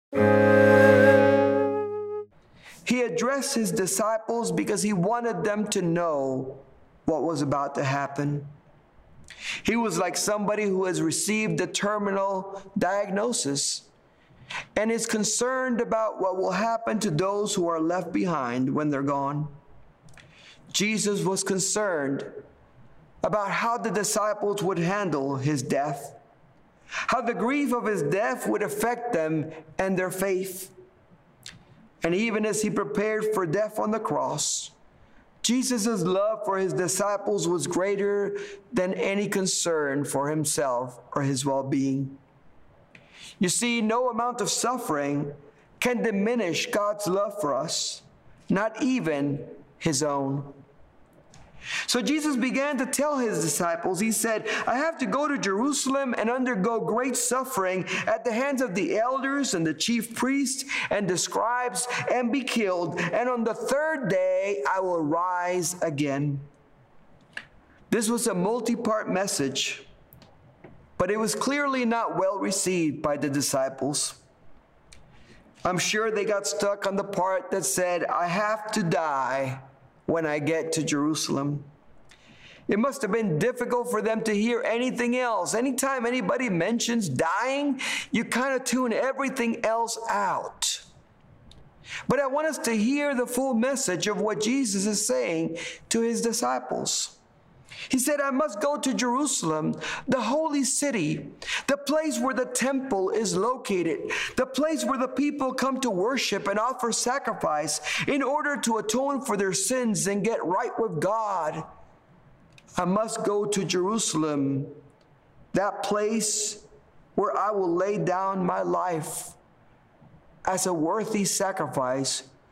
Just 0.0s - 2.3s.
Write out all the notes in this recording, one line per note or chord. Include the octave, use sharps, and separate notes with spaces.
G#2 C#4 G#4 C5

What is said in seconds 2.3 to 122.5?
he addressed his disciples because he wanted them to know what was about to happen. He was like somebody who has received a terminal diagnosis and is concerned about what will happen to those who are left behind when they're gone. Jesus was concerned about how the disciples would handle his death, how the grief of his death would affect them and their faith. And even as he prepared for death on the cross, Jesus' love for his disciples was greater than any concern for himself or his well being. You see, no amount of suffering can diminish God's love for us, not even his own. So Jesus began to tell his disciples, He said, I have to go to Jerusalem and undergo great suffering at the hands of the elders and the chief priests and the scribes and be killed. And on the third day I will rise again. This was a multi part message but it was clearly not well received by the disciples. I'm sure they got stuck on the part that said, I have to die when I get to Jerusalem. It must have been difficult for them to hear anything else. Anytime anybody mentions dying, you kind of tune everything else out. But I want us to hear the full message of what Jesus is saying to his disciples. He said, I must go to Jerusalem, the holy city, the place where the temple is located, the place where the people come to worship and offer sacrifice in order to atone for their sins and get right with God. I must go to Jerusalem, that place where I will lay down my life as a worthy sacrifice